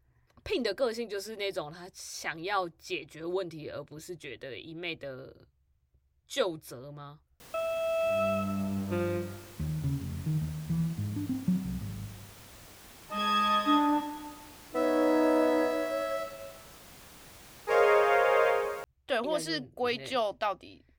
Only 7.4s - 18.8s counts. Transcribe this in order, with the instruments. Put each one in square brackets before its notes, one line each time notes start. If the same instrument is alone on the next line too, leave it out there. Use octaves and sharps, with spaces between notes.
[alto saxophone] E5
[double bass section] G2
[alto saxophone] F3
[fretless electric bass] D#2
C#3
F1
D#3
D#2
E3
G#2
D4
C4
F#3
C2
G#1
[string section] G#3 A5 G#6 [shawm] D#5
[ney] D4
[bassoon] B3 [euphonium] D#4 [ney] C#5 [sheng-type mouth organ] E5
[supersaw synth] G#4 A#4 C5 C#5 D#5 F5